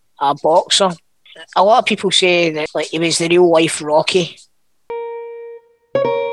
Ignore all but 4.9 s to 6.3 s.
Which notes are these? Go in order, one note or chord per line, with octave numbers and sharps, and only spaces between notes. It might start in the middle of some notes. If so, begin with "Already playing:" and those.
Already playing: A#4
C#5
A#4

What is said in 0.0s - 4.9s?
a boxer. A lot of people say that like he was the real life Rocky